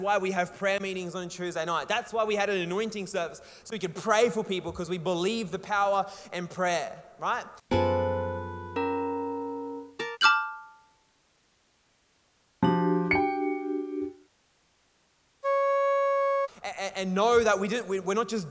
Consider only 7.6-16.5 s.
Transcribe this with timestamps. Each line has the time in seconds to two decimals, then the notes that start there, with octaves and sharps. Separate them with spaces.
7.71 F#2 F3 B3 G#4 A4 B4 C5
8.76 C#4 A#4 A#5
9.99 A#4 A5 D6
10.21 A5 D6 F6 G6 F#7
12.63 F3 D4 F#4 G4
13.11 G5 C#7
15.44 C#5